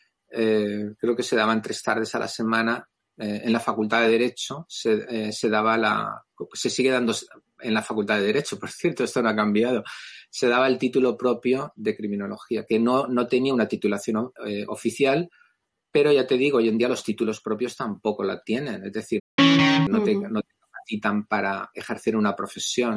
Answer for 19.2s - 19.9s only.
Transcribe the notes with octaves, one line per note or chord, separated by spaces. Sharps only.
E3 C#4
D#3